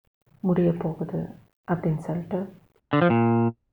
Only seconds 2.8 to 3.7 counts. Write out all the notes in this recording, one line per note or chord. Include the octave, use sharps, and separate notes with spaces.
D3
F3
A#2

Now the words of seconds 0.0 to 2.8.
முடிய போகுது அப்படின்னு சொல்லிட்டு